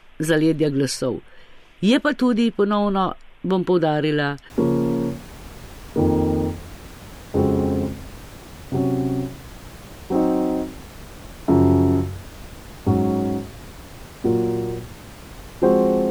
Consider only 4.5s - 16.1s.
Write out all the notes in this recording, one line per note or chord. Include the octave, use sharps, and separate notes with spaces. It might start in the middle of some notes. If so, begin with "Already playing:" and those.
C#3 F3 A#3 C#4
F2 D#3 A#3
F2 C#3 G#3 C4 F#4
C3 F#3 C#4
F#3 C4 D#4
F#2 C#3 F3
G#2 F#3 C#4
A#2 F#3 A#3 F4
F3 G#3 C4 F#4 C5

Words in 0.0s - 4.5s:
zaledja glasov. Je pa tudi ponovno, bom povdarila,